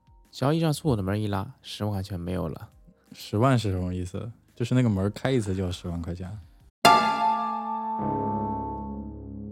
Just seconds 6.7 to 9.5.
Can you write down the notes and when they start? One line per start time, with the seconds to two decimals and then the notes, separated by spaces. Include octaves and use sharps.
6.85 A3 F5 G#5 A5 D6
7.99 C#2 G#2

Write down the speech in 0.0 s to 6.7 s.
只要一扇出口的门一拉，十万块钱没有了。十万是什么意思？就是那个门开一次就要十万块钱